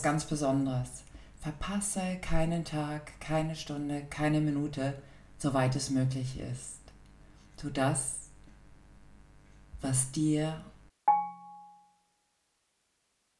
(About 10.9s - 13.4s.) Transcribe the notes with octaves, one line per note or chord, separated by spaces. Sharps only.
G#5 C#6